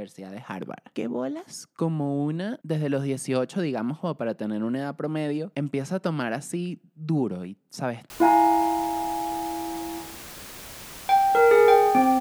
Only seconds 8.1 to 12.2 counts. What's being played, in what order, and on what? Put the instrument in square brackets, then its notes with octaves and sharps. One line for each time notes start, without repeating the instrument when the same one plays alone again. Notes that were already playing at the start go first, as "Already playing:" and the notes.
[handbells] E4 F5 G#5 A#5
G5
A#4
G#4
G5
C4